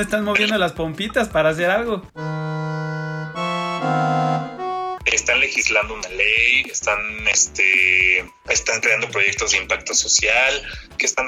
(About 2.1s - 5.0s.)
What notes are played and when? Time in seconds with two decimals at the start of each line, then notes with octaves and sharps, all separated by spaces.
2.17 D#3 B4
3.35 F3 E5 C#6
3.81 D#3 B3 C4 F5
4.58 F#4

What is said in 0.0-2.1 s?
están moviendo las pompitas para hacer algo?